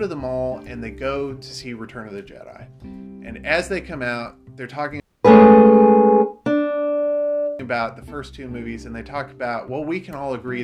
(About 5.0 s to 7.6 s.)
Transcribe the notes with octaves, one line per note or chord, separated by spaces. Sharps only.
G#3 A3 C#4 G#4 B4
D4